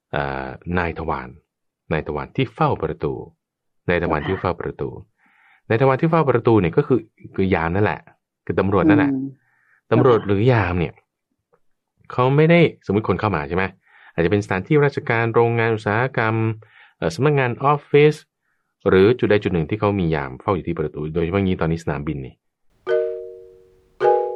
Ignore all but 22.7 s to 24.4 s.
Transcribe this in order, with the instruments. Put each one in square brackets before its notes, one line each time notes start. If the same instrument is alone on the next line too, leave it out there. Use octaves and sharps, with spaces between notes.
[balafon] F#4 A#4 D#5
F#4 G#4 A#4 B4 D#5 G#5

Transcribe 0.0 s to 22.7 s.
นายทวารนายทวารที่เฝ้าประตูนายทวารที่เฝ้าประตูนายทวารที่เฝ้าประตูเนี่ยก็คือคือยามนั่นแหละคือตำรวจนั่นแหละตำรวจหรือยามเนี่ยเขาไม่ได้สมมติคนเข้ามาใช่ไหมอาจจะเป็นสถานที่ราชการโรงงานอุตสาหกรรมสำนักงานออฟฟิศหรือจุดใดจุดหนึ่งที่เขามียามเฝ้าอยู่ที่ประตู โดยเฉพาะงี้ตอนนี้สนามบินนี่